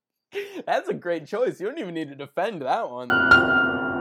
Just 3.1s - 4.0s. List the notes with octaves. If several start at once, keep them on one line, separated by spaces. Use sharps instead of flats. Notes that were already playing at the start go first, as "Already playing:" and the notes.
Already playing: C3 F6 F#6
F6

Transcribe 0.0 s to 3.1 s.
that's a great choice. You don't even need to defend that one.